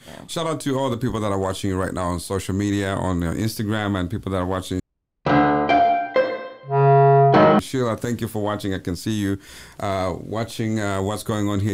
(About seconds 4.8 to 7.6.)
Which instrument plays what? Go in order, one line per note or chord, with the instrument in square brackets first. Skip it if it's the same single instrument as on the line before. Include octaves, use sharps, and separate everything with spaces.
[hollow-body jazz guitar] D2 D3
F5 G5
C5
[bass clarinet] C#3
[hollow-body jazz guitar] A2 D#3 F#3 [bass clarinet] G#3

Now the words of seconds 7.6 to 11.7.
Sheila, thank you for watching. I can see you uh, watching uh, what's going on here.